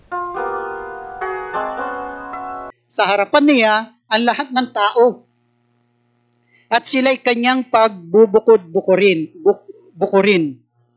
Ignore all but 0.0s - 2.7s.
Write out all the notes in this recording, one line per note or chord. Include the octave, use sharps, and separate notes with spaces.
F4
A#3 B3 G4
F#4 G#4
G#3 C4 D5 A5
B3 C#4 C5
E5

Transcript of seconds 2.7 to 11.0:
sa harapan niya ang lahat ng tao. At sila'y kanyang pagbubukod-bukurin, buk- bukurin.